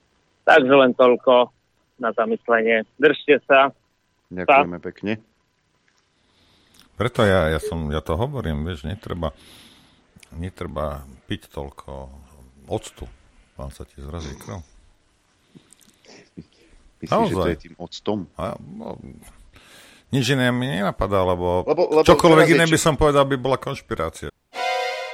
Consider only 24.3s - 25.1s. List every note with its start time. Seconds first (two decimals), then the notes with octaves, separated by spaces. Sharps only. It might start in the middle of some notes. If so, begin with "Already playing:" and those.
24.54 B4 C5 D#5 F5 F#5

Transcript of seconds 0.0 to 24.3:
Takže len toľko na zamyslenie. Držte sa. Ďakujeme sa. pekne. Preto ja, ja, som, ja to hovorím, vieš, netreba, netreba piť toľko octu. Vám sa ti zrazí krv. Myslíš, že to je tým octom? A, no, nič iné mi nenapadá, lebo, lebo, lebo čokoľvek iné by som povedal, by bola konšpirácia.